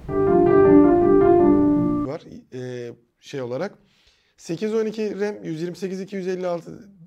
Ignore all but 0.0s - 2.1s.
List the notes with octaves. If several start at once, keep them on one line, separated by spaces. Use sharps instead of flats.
G1 G4
G2 F3 F4
G1 G4
G2 F3 D4
G1 F4
G2 D3 G3 G4
G1 F4
G2 D3 G3 D4
A#1
A#2 F3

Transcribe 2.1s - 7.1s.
var e, şey olarak. 812 RAM, 128 256